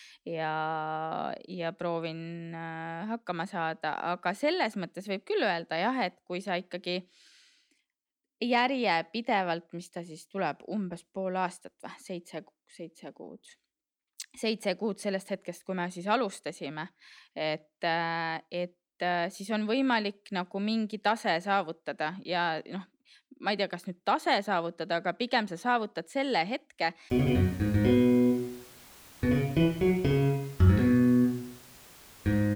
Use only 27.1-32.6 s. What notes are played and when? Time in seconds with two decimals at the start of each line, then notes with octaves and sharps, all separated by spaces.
27.11 B2
27.19 C#3
27.27 B2
27.35 F#2
27.60 G#2
27.74 G#2
27.85 B2
29.23 B2
29.31 C#3
29.57 E3
29.81 F#3
30.05 C#3
30.60 F#2
30.69 G#2
30.79 B2
32.26 G#2